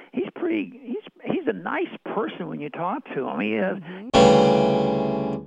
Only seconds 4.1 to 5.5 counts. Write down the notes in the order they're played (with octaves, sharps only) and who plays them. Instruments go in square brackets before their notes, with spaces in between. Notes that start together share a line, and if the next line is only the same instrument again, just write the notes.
[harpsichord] D2 C#3 E3 G3